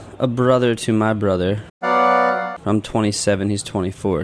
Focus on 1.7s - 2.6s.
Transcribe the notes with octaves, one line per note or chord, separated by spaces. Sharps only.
F#3 B3 D5 F5 F#5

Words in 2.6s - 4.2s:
I'm 27. He's 24.